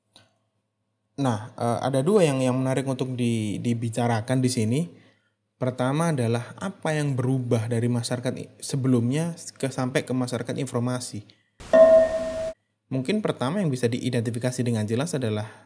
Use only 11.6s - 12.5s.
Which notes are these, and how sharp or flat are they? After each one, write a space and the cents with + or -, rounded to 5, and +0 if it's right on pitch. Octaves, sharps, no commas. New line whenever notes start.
E5 -40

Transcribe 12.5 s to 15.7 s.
Mungkin pertama yang bisa diidentifikasi dengan jelas adalah